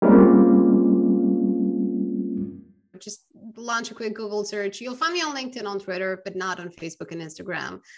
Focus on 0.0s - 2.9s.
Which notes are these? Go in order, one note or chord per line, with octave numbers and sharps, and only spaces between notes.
G3 G#3 A#3 C4 C#4 F4